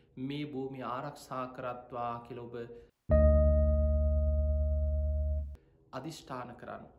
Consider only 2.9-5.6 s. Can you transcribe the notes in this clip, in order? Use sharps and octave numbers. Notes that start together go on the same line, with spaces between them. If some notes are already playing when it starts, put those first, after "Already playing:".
A1 D2 D#5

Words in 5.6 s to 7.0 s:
අධිෂ්ඨාන කරන්න.